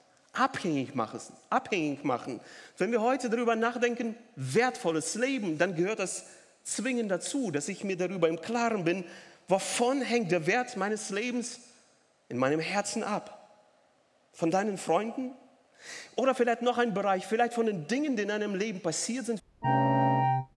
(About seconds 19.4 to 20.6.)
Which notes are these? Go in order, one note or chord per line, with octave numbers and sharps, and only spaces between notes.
G2 C3 A3 C#4 G5 A#5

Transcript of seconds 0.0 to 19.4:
abhängig machen, abhängig machen? Wenn wir heute darüber nachdenken, wertvolles Leben, dann gehört das zwingend dazu, dass ich mir darüber im Klaren bin, wovon hängt der Wert meines Lebens in meinem Herzen ab? Von deinen Freunden, oder vielleicht noch ein Bereich, vielleicht von den Dingen, die in deinem Leben passiert sind,